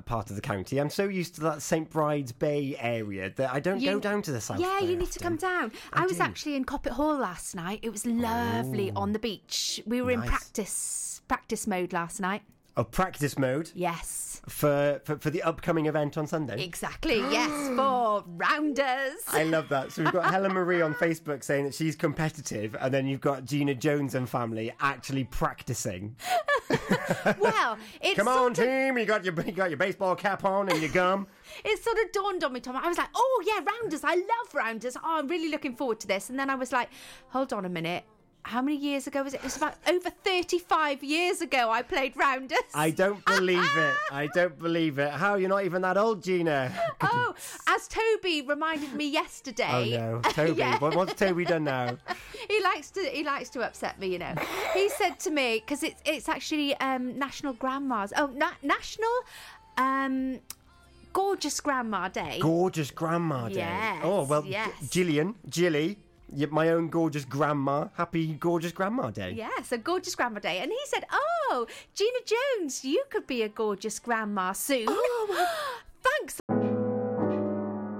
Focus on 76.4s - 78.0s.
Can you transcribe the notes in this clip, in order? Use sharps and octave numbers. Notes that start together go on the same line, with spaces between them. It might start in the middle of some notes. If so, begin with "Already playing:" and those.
A2 G#3 B3
G#2 G#3 D4 F#4